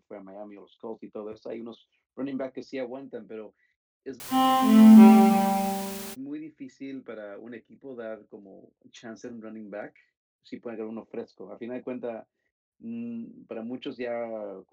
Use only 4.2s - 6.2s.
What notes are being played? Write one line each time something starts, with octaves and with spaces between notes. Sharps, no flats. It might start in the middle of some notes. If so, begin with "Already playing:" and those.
C4
A3
G3